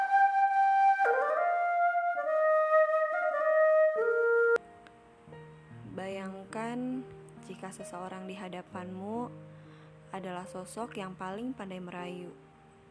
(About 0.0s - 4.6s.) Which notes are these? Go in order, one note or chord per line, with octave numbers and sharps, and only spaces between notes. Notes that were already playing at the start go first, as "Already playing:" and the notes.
Already playing: G5
G5
A#4
C5
D5
D#5
F5
D5
D#5
F5
D#5
D5
D#5
A4
A#4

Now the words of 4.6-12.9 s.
Bayangkan jika seseorang di hadapanmu adalah sosok yang paling pandai merayu.